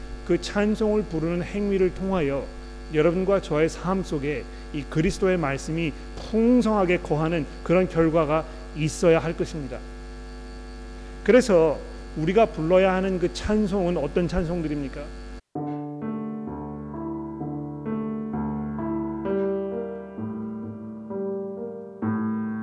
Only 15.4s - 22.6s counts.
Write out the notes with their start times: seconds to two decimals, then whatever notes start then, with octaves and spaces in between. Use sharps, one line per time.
15.55 D3
16.02 A3
16.47 D2
16.94 E4
17.40 D3
17.86 A3
18.33 D2
18.79 E4
19.25 G3
19.72 A#3
20.17 A2
20.63 A2
21.10 G3
21.57 A#3
22.02 A2